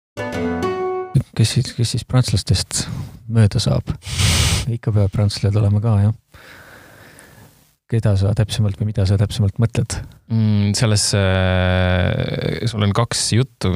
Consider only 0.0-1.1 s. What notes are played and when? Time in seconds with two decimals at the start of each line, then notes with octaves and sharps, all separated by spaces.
0.17 B3 D4
0.32 F2 B3
0.63 F#4